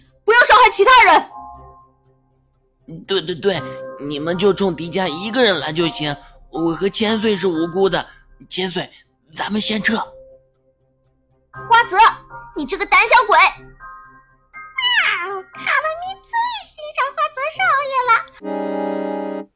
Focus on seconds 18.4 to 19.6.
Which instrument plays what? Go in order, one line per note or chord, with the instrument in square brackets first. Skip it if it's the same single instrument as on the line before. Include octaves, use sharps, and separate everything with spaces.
[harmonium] G3 C#4 D#4 G#4